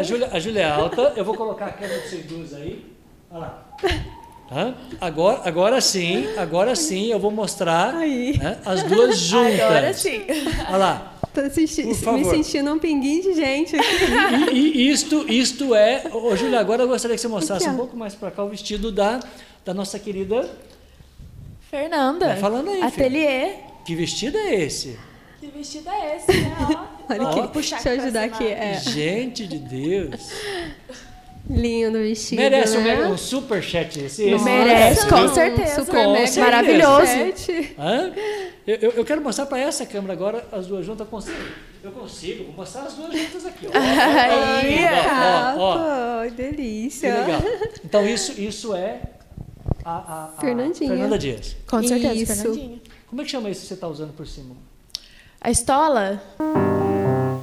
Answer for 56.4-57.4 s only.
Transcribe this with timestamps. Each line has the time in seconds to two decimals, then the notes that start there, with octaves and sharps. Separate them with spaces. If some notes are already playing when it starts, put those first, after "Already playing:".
Already playing: D#4
56.55 G2 B2 D#3
56.81 G3
57.05 C3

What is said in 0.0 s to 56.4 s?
A Júlia, a Júlia é alta, eu vou colocar a câmera de vocês duas aí. Olha lá. Hã? Agora, agora sim, agora sim eu vou mostrar né, as duas juntas. Agora sim. Olha lá. Tô assisti- Por me sentindo um pinguim de gente aqui. E, e isto, isto é. Ô, Júlia, agora eu gostaria que você mostrasse um pouco mais para cá o vestido da, da nossa querida. Fernanda. Vai falando aí, filho. Ateliê. Que vestido é esse? Que vestido é esse, né? Ó. Olha Ó, vou puxar Deixa eu ajudar aqui. É. Gente de Deus. Lindo vestido. Merece um, né? mega- um super chat esse. esse Merece, com certeza. Super Com mega certeza. Maravilhoso. Eu, eu- eu quero mostrar para essa câmera agora as duas juntas. Eu consigo, eu consigo. Vou mostrar as duas juntas aqui. Ó, Aí, ó, ó, ó, ó. Capa, Que delícia. legal. Então isso, isso é a, a- a Fernandinha. Fernanda Dias. Com certeza, Isso. Fernandinha. Como é que chama isso que você está usando por cima? A estola?